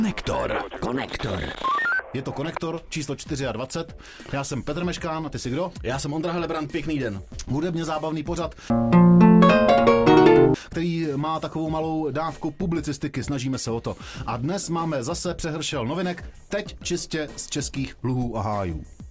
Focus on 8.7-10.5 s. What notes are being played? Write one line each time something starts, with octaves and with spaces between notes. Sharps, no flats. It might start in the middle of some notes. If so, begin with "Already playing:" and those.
Already playing: A#2 C#5
F3
A3
C#5
A#2 C5 D#5
C#5 F5
A#2
A#4 C#5
D#3 F#4 A#4
F#4
F4 A4
C3